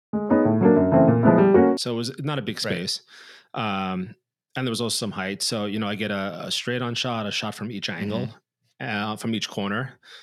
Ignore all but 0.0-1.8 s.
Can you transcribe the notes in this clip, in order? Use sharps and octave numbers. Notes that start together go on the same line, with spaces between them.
G#3
B3 D#4 G#4 C#5
A2
F#3 A#3 D4
F#2
C#3 E3 A3 C4
A#2
F3 G#3 B3 E4
G3
A#3 C#4 F#4 A#4